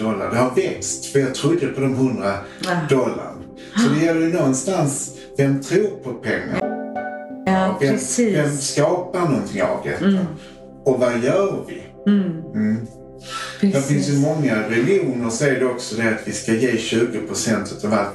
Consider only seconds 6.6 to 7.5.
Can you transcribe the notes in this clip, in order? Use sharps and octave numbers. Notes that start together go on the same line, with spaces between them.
A3 C4 G4 D5 F#5
D5 F#5
C4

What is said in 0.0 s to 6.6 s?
dollar. Det har växt för jag trodde på de 100 dollar. Så det gäller ju någonstans, vem tror på pengarna?